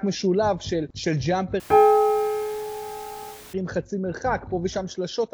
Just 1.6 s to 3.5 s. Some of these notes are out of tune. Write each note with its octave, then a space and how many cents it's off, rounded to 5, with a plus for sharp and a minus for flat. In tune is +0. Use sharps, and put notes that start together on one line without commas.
G#4 +40 G5 +25